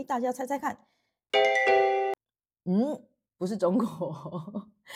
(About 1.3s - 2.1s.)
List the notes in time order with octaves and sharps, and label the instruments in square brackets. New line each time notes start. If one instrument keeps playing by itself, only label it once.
[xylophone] G#4 C5 E5 G5 C#7
C7
B6
G4 B4 E5 G5